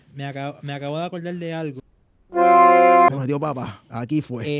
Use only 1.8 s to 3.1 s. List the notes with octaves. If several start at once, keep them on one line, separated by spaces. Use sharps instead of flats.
F#3 C4 F4 C5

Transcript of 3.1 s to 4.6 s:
Se metió papá. Aquí fue.